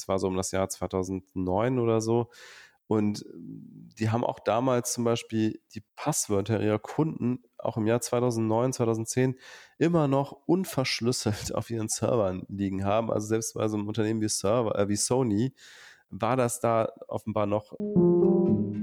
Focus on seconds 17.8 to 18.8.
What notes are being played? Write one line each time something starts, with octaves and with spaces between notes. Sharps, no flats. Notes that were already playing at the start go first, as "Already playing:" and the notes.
Already playing: G#3
F3
G3
G#2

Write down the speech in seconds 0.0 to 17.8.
es war so um das Jahr 2009 oder so, und die haben auch damals zum Beispiel die Passwörter ihrer Kunden auch im Jahr 2009, 2010 immer noch unverschlüsselt auf ihren Servern liegen haben. Also selbst bei so einem Unternehmen wie Server, äh, wie Sony war das da offenbar noch,